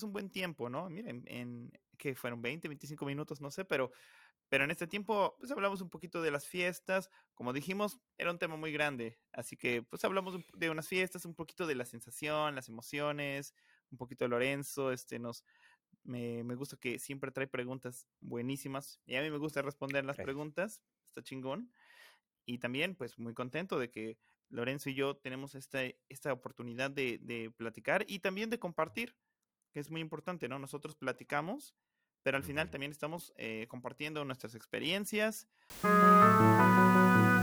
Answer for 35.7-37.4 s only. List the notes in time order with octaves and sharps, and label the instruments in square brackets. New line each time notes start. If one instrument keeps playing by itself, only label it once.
[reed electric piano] F#3 [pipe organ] G#3 G#4
[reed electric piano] F#3
[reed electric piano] A2 [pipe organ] A3 A4
[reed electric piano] A2
[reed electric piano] F#3 [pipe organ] B3 B4
[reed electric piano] F#3
F#3
A2